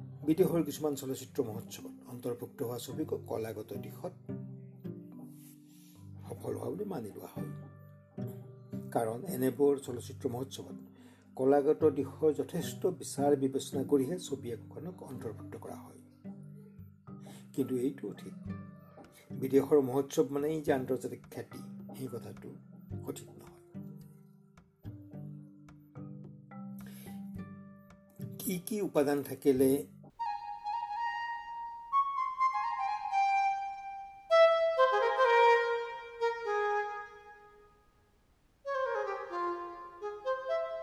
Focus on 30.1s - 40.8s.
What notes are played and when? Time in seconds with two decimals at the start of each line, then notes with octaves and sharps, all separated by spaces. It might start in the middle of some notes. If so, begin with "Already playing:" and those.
30.19 A#5
30.26 G#5
30.64 G#5
30.73 A#5
30.89 G#5
30.96 A#5
31.92 C#6
32.16 C6
32.39 C6
32.53 G#5
32.64 A#5
32.78 G5
32.88 G#5
33.11 G5
34.30 E5
34.77 C5
34.92 G#4
35.01 A#4
35.17 C5
35.25 A#4
36.20 A#4
36.45 G#4
38.65 C#5
38.75 C5
38.86 A#4
38.95 G#4
39.05 G4
39.30 F4
40.01 G#4
40.25 C5
40.49 E5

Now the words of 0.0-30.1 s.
বিদেশৰ কিছুমান চলচ্চিত্ৰ মহোৎসৱত অন্তৰ্ভুক্ত হোৱা ছবিকো কলাগত দিশত সফল হোৱা বুলি মানি লোৱা হয়। কাৰণ এনেবোৰ চলচ্চিত্ৰ মহোৎসৱত কলাগত দিশৰ যথেষ্ট বিচাৰ বিবেচনা কৰিহে ছবি এখনক অন্তৰ্ভুক্ত কৰা হয়। কিন্তু এইটোও ঠিক বিদেশৰ মহোৎসৱ মানেই যে আন্তৰ্জাতিক খ্যাতি সেই কথাটো সঠিক কি কি উপাদান থাকিলে